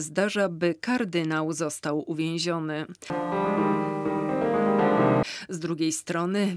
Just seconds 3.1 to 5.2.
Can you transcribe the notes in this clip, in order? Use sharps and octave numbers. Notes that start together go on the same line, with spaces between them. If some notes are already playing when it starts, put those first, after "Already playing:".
Already playing: D3 F3
G3
G#3
D#3 G3
D#3 G3
C4
A#3
G#3
G3
D3 F3
C3 D#3